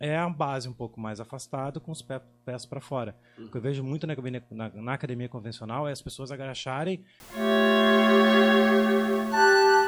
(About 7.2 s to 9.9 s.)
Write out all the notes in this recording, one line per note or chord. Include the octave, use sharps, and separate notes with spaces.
A3 F4 G4 C#5
G4 A5 F#6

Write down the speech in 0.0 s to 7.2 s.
é a base um pouco mais afastada com os pés, pés para fora. O que eu vejo muito na, na, na, academia convencional é as pessoas agacharem